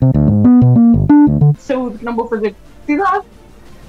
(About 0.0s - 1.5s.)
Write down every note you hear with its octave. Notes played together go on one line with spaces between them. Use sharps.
C3
D2
G#2
B3
B2
A#3
G1
D4
D2
D3